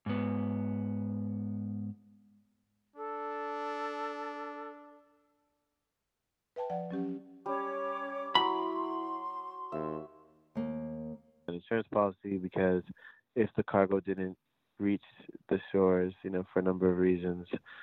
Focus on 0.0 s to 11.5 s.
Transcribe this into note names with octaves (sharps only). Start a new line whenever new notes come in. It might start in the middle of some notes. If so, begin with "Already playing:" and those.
G#2 B3
D4 A4
B4 E5 G5 A5
F3 D5 F#5
F#3 C#4 G4
G3 C#4 C#5 D6
F#3 E4 B5 C6 D6
D#2 E5
D#2 A#3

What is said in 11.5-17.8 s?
an insurance policy because if the cargo didn't reach the shores, you know, for a number of reasons,